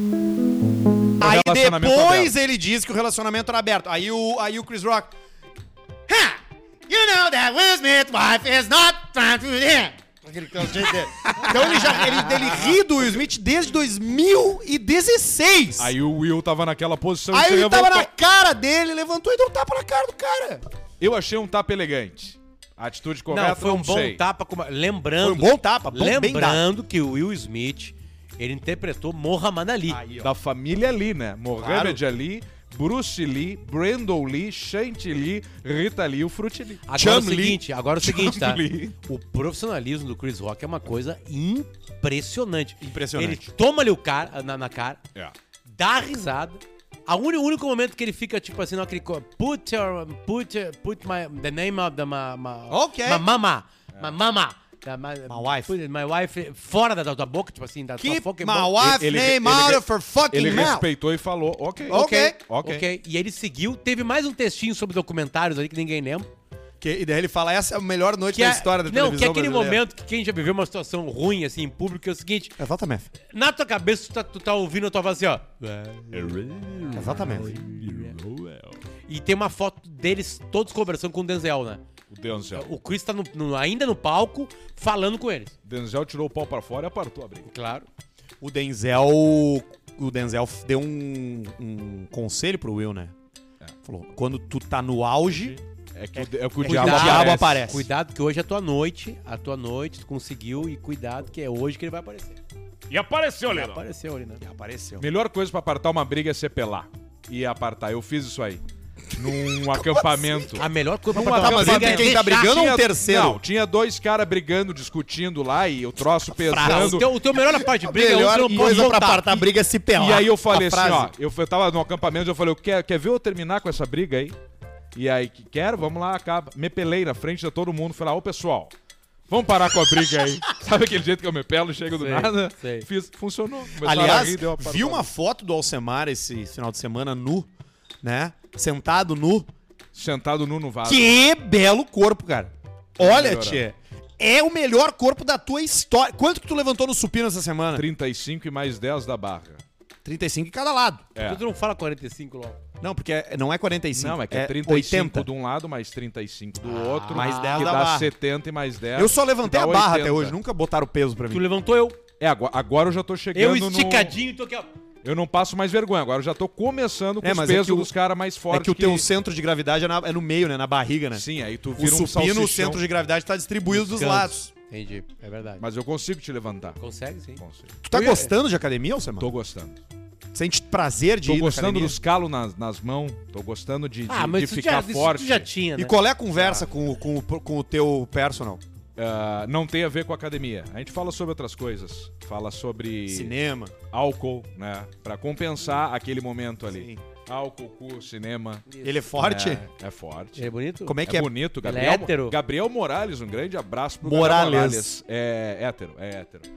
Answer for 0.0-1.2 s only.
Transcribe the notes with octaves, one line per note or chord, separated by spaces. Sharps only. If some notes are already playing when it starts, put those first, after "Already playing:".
Already playing: G#3
E4
B3
A2
G#3